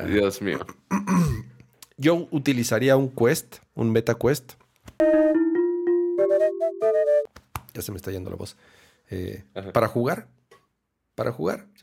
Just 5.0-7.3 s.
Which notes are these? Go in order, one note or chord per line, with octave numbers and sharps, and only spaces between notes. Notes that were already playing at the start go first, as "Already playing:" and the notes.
Already playing: D#4 E4 D#5
D#4
E4
F4
F4
G4 D5
D5
D#5
E5
A4 E5
D#5
D5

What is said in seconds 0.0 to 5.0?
Dios mío. Yo utilizaría un quest, un meta quest.